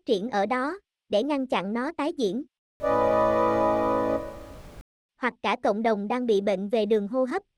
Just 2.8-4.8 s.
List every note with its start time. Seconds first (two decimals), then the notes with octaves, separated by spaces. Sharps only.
2.82 A2 C#4 B4 D5 D#5